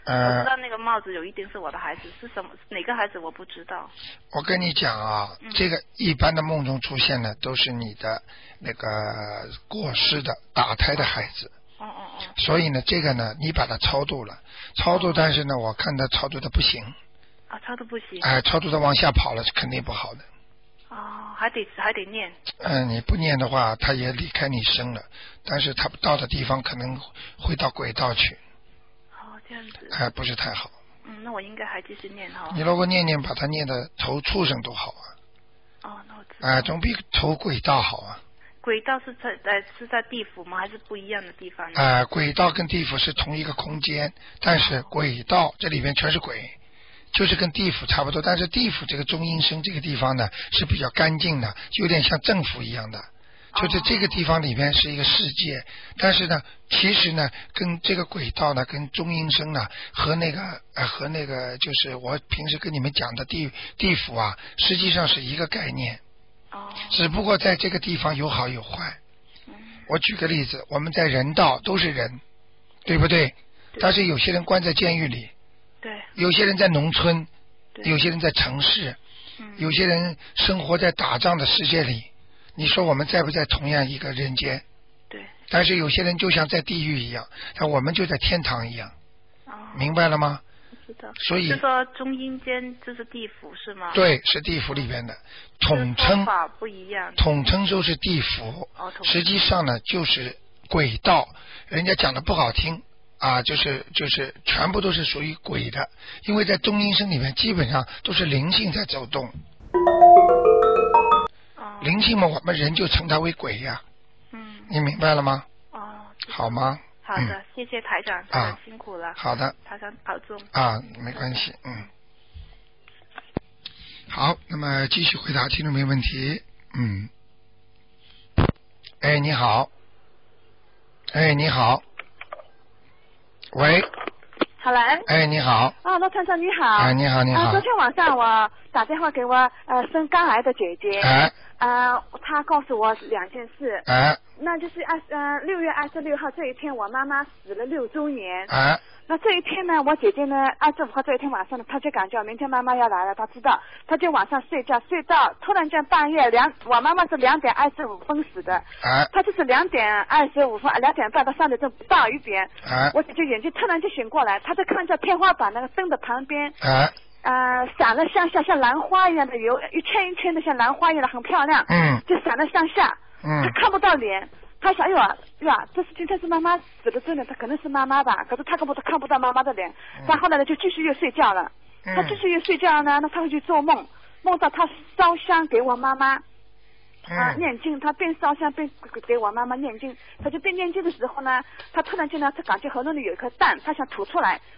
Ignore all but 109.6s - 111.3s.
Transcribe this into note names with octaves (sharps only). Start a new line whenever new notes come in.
F4
E5
F5
G4
B4
A4
E6
A#4
A#5
D#6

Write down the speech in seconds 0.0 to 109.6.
呃，我知道那个帽子有一定是我的孩子，是什么哪个孩子我不知道。我跟你讲啊，这个一般的梦中出现的都是你的那个过世的打胎的孩子。哦哦哦。所以呢，这个呢，你把它超度了，超度，但是呢，我看他超度的不行。啊，超度不行。哎，超度的往下跑了是肯定不好的。哦，还得还得念。嗯，你不念的话，他也离开你生了，但是他到的地方可能会到轨道去。哦，这样子。哎，不是太好。嗯，那我应该还继续念哈。你如果念念，把他念的投畜生都好啊。哦，那我知道。哎，总比投轨道好啊。轨道是在在是在地府吗？还是不一样的地方？哎，轨道跟地府是同一个空间，但是轨道这里边全是鬼。就是跟地府差不多，但是地府这个中阴身这个地方呢是比较干净的，有点像政府一样的。就在这个地方里边是一个世界，但是呢，其实呢，跟这个轨道呢，跟中阴身呢，和那个呃，和那个就是我平时跟你们讲的地地府啊，实际上是一个概念。哦。只不过在这个地方有好有坏。嗯。我举个例子，我们在人道都是人，对不对？但是有些人关在监狱里。对。有些人在农村，有些人在城市，嗯。有些人生活在打仗的世界里，你说我们在不在同样一个人间？对。但是有些人就像在地狱一样，像我们就在天堂一样。哦。明白了吗？知道。所以。就说中阴间就是地府是吗？对，是地府里边的统称。法不一样。统称就是地府。哦。实际上呢，就是鬼道，人家讲的不好听。啊，就是就是全部都是属于鬼的，因为在中阴身里面基本上都是灵性在走动。